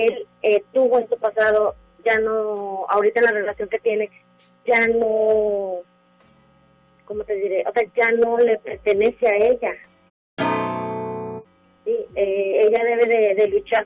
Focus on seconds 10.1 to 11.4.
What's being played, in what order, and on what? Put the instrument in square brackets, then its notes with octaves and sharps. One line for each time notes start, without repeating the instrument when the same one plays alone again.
[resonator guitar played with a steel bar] F#2 B2 A3 D#4 C5